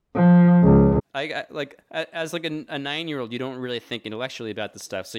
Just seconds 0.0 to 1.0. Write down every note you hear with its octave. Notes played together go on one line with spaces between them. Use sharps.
F3
C#2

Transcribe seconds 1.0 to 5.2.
I, I like as like a, a nine year old. You don't really think intellectually about this stuff, so